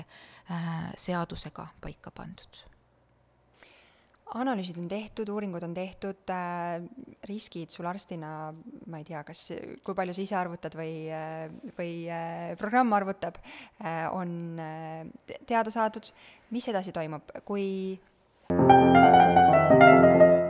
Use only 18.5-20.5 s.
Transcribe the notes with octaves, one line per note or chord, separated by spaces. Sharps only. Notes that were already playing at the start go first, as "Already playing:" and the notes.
Already playing: F2
C3
G5
F2
F5
F2 F#5
F#5
G5
F2
F#5
D#3
E5
C3 D#5
F5
F2 E5
D#5
F2
D#5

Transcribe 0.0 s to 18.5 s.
äh, seadusega paika pandud analüüsid on tehtud, uuringud on tehtud äh,, riskid sul arstina, ma ei tea, kas, kui palju sa ise arvutad või, äh, või äh, programm arvutab äh,, on äh, teada saadud. mis edasi toimub, kui